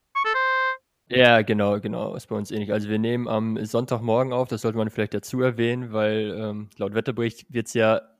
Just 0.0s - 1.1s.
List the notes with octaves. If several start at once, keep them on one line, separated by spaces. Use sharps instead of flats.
C#6
A4
C5